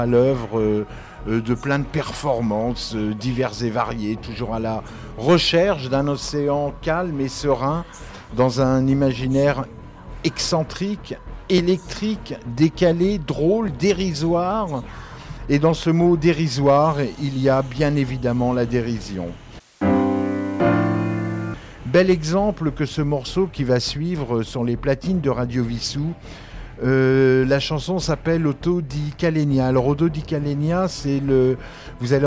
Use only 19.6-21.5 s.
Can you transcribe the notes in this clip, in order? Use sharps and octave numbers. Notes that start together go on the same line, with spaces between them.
G2 G3 C4
A2 F3 D4 F4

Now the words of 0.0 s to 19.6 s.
à l'œuvre de plein de performances euh, diverses et variées, toujours à la recherche d'un océan calme et serein dans un imaginaire excentrique, électrique, décalé, drôle, dérisoire. Et dans ce mot dérisoire, il y a bien évidemment la dérision.